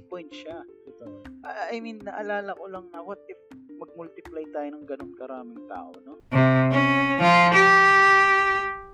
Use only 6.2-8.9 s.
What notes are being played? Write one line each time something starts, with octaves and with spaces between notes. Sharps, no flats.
C3
C#4
F3 F4
G4